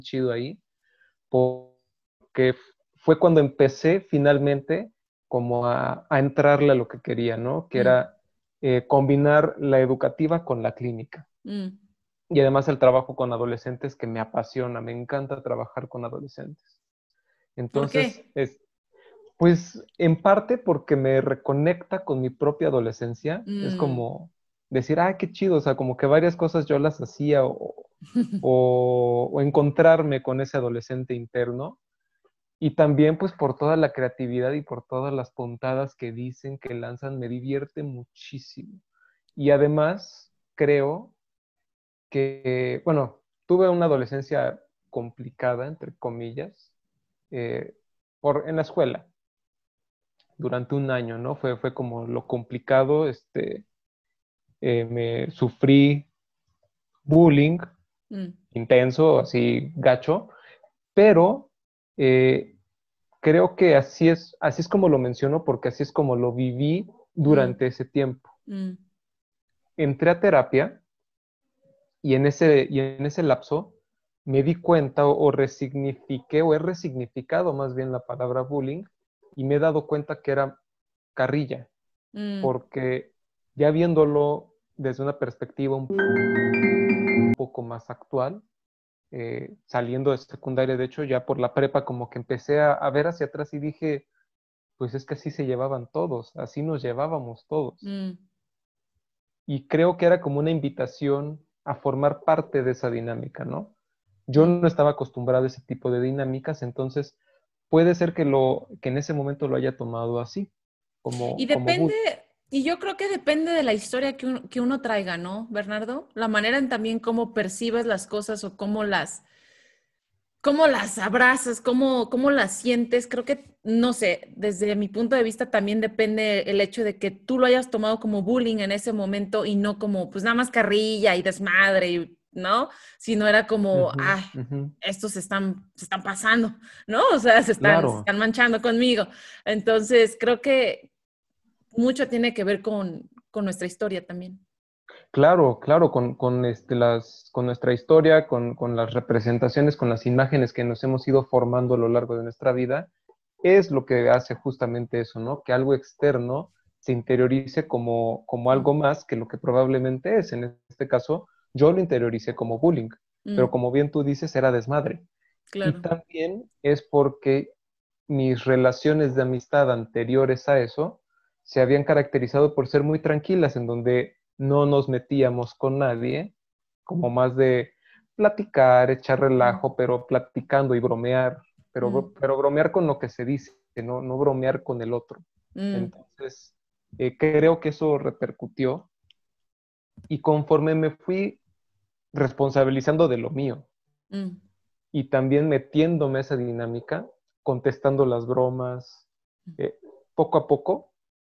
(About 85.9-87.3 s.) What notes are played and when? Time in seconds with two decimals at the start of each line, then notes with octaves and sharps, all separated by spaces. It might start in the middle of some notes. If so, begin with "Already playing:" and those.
Already playing: G3
85.99 G6
86.08 A#2
86.16 C7
86.35 A#2 A#6
86.54 D7
86.63 G3 C7
86.89 G3 D7
87.07 C7
87.16 A#2